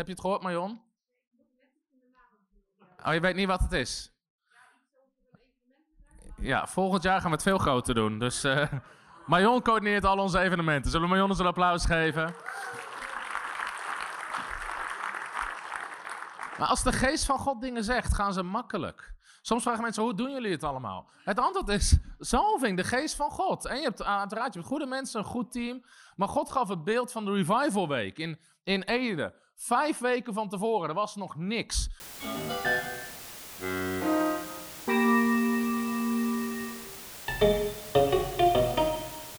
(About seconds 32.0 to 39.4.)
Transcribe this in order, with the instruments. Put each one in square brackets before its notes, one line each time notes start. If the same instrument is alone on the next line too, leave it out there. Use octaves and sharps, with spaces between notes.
[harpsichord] A2 C#4 C#6
D#2
G4 B4 F5
[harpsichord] B2 F5 G#5 [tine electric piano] G6 A6
[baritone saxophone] F#2
[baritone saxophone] F3 [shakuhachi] D#4
[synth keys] A#3 G4 B5 D6 A#6 E7
[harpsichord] A5
G#3
C#3
F#4
F4
B2
D#4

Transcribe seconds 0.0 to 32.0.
Heb je het gehoord, Marion? Oh, je weet niet wat het is? Ja, volgend jaar gaan we het veel groter doen. Dus uh, coördineert al onze evenementen. Zullen we Marion eens een applaus geven? Maar als de geest van God dingen zegt, gaan ze makkelijk. Soms vragen mensen, hoe doen jullie het allemaal? Het antwoord is zalving, de geest van God. En je hebt uiteraard je hebt goede mensen, een goed team. Maar God gaf het beeld van de Revival Week in, in Ede. Vijf weken van tevoren, er was nog niks.